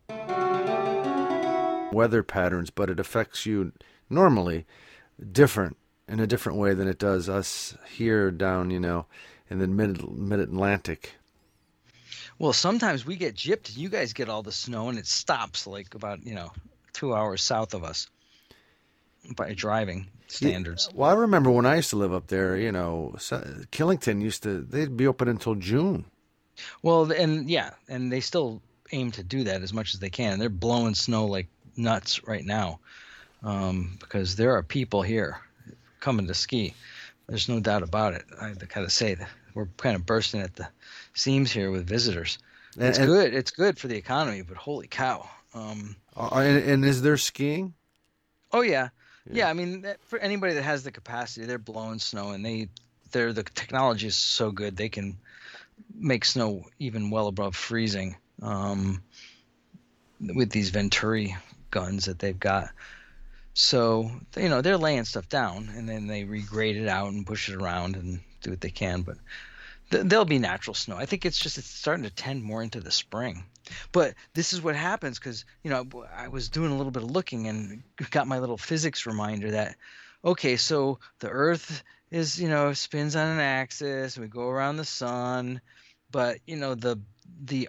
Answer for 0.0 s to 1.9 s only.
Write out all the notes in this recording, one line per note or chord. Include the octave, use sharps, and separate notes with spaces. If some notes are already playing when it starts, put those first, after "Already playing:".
A3
G3 F#4
G3
G3
A3 G4
A3
C#4 F#4
C#4
E4
E4 F#4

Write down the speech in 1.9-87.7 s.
weather patterns, but it affects you normally different in a different way than it does us here down, you know, in the mid mid Atlantic. Well, sometimes we get gypped, and you guys get all the snow, and it stops like about you know two hours south of us by driving standards. Well, I remember when I used to live up there. You know, Killington used to they'd be open until June. Well, and yeah, and they still aim to do that as much as they can. They're blowing snow like nuts right now um, because there are people here coming to ski. There's no doubt about it. I gotta say that we're kind of bursting at the seams here with visitors. It's and- good. It's good for the economy, but holy cow. Um, Uh, and, and is there skiing? Oh yeah. Yeah, I mean, that- for anybody that has the capacity, they're blowing snow, and they, they're the technology is so good they can make snow even well above freezing um, with these Venturi guns that they've got. So you know they're laying stuff down, and then they regrade it out and push it around and do what they can. But th- there'll be natural snow. I think it's just it's starting to tend more into the spring. But this is what happens because you know I was doing a little bit of looking and got my little physics reminder that okay, so the Earth is you know spins on an axis, we go around the sun, but you know the the